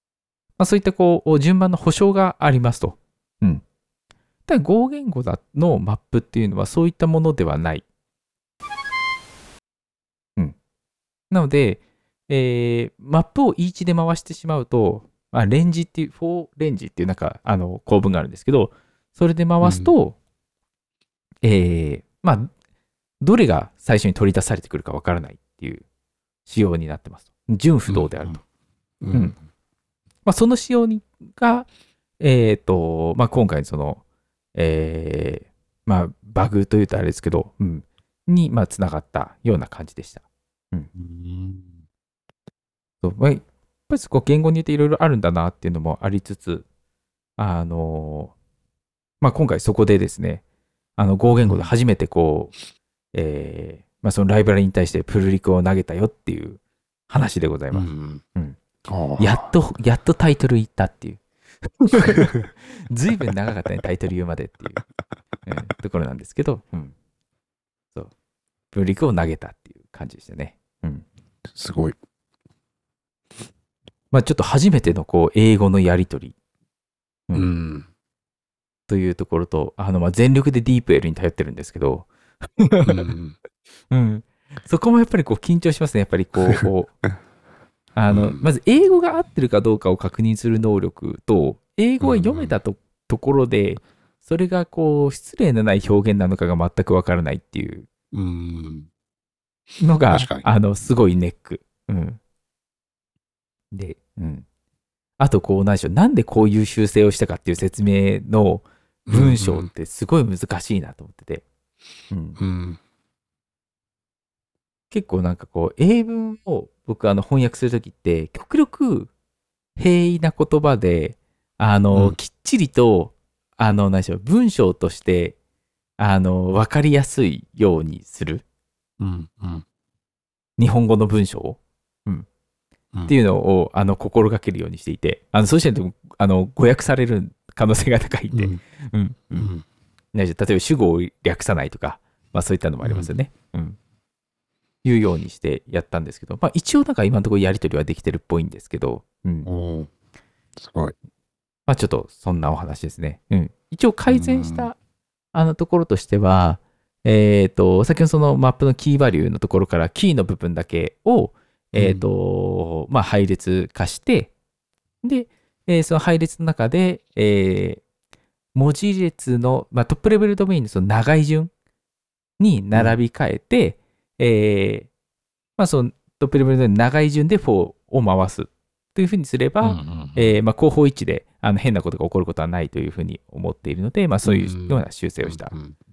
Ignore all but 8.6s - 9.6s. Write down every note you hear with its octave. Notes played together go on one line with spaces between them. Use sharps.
D6
G#5
C#6
G#6
C6